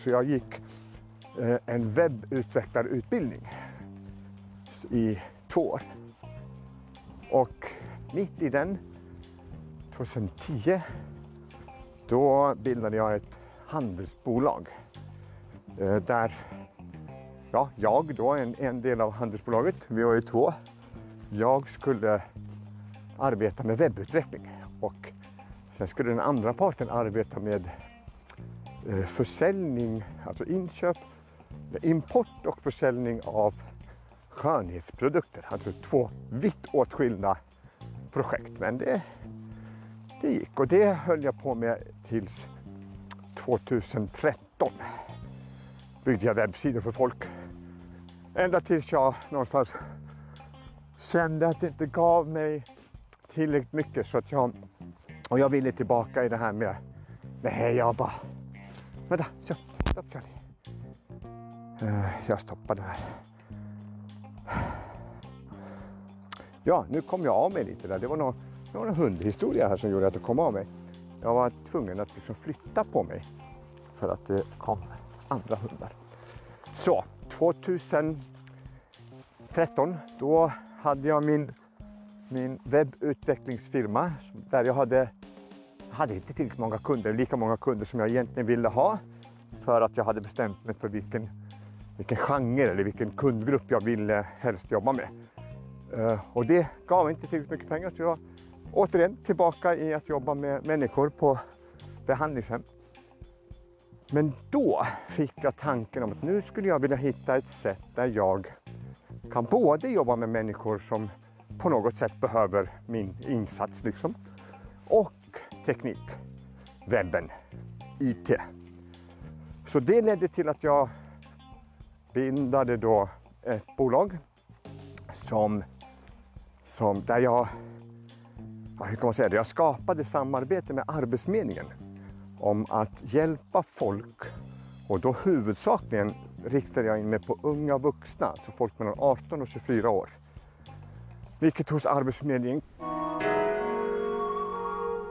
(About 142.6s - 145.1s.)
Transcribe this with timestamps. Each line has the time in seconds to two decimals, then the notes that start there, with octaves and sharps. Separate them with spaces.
142.81 E3 B3 D#4 C#6
143.20 F#3 G#3 E5
143.60 A#3 C#6
144.53 G#4 A#4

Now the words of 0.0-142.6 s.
Så jag gick eh, en webbutvecklarutbildning i två år. Och mitt i den 2010 då bildade jag ett handelsbolag eh, där ja, jag då, en, en del av handelsbolaget, vi var ju två, jag skulle arbeta med webbutveckling och sen skulle den andra parten arbeta med eh, försäljning, alltså inköp, import och försäljning av skönhetsprodukter. Alltså två vitt åtskilda projekt. Men det det gick och det höll jag på med tills 2013. Byggde jag webbsidor för folk. Ända tills jag någonstans kände att det inte gav mig tillräckligt mycket så att jag och jag ville tillbaka i det här med nej jag bara vänta stopp, stopp Charlie. Uh, jag det här. Ja, nu kom jag av mig lite där. Det var någon det var hundhistoria här som gjorde att jag kom av mig. Jag var tvungen att liksom flytta på mig för att det kom andra hundar. Så 2013 då hade jag min, min webbutvecklingsfirma där jag hade, hade inte tillräckligt många kunder, lika många kunder som jag egentligen ville ha. för att jag hade bestämt mig för vilken, vilken genre eller vilken kundgrupp jag ville helst jobba med. Eh, och det gav inte tillräckligt mycket pengar så jag återigen tillbaka i att jobba med människor på behandlingshem. Men då fick jag tanken om att nu skulle jag vilja hitta ett sätt där jag kan både jobba med människor som på något sätt behöver min insats liksom. Och teknik, webben, IT. Så det ledde till att jag bildade då ett bolag som, som där jag, hur kan man säga det, jag skapade samarbete med Arbetsförmedlingen om att hjälpa folk. Och då huvudsakligen riktade jag in mig på unga vuxna, alltså folk mellan 18 och 24 år. Vilket hos Arbetsförmedlingen